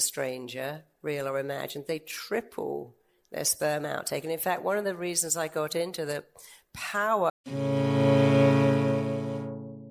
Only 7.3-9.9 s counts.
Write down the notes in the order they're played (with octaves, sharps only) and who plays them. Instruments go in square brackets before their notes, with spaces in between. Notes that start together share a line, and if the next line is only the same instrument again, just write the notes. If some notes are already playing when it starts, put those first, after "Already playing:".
[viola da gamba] A2 C#3